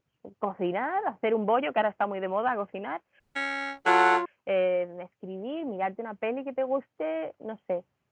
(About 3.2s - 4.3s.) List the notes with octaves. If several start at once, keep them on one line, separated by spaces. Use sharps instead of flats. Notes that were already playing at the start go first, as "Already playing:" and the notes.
C#4
F#3 F4 A4 F#5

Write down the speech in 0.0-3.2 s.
cocinar, hacer un bollo, que ahora está muy de moda cocinar,